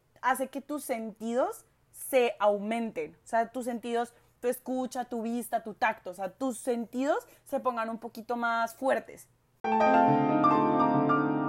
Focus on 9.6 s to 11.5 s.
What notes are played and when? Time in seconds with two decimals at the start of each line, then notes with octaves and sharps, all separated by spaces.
9.64 A3 G5
9.72 A5
9.80 D#5 G5
9.86 C4
9.94 F5 A5
10.08 D3
10.29 D#4
10.44 D6
10.51 A3 A5 C6
10.72 C4
10.80 A#5 D6
10.94 D3
11.09 D6 F6
11.16 D#4